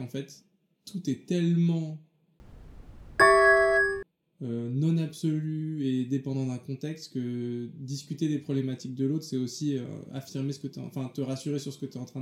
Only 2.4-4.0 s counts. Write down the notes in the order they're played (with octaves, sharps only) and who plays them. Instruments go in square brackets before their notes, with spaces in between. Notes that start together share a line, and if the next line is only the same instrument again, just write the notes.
[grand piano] G4 C#6 A6 [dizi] E5 [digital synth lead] G#6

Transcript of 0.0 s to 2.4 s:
en fait tout est tellement